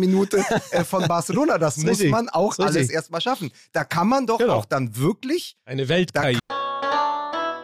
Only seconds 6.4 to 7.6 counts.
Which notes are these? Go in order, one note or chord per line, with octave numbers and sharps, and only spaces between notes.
B2 C#4
C#4
F#3 A3 D4
B2 E4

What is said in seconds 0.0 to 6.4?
Minute äh, von Barcelona. Das muss richtig. man auch richtig. alles erstmal schaffen. Da kann man doch Genau. auch dann wirklich Eine Da Weltkarriere.